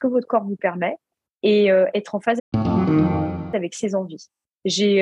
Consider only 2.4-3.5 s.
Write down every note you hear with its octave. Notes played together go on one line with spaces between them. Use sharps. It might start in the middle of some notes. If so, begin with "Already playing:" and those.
A2
F2
F#3
D#3
F2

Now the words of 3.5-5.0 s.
avec ses envies. J'ai